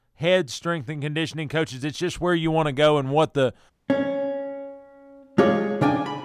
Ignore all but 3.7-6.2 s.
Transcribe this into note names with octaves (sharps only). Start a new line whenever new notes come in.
C#4
G#3 F4 G4 G#4 C#5
C#3 C#4 D4 G5 G#5
B5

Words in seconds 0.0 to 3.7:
head strength and conditioning coaches. It's just where you want to go and what the